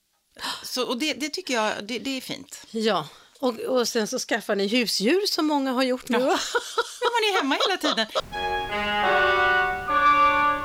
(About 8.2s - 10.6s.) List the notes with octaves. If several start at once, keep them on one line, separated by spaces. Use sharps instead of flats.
F#2 G#5
G#3
G3 F#4 F#5
D4 C#5 D6